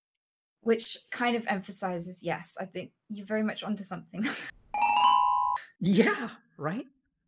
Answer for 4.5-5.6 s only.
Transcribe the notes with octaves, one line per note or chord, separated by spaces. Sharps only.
G#5
A#5
G#5
B5
C6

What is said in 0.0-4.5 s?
Which kind of emphasizes, yes, I think you're very much onto something.